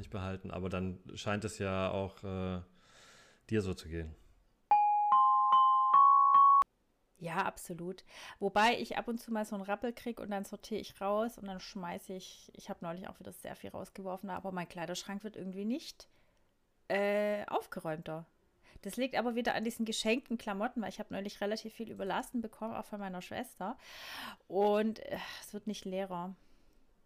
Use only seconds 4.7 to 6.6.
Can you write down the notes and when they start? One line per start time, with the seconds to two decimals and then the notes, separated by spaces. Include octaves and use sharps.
4.71 G#5
5.12 C6
5.52 C6
5.94 C#6
6.34 C#6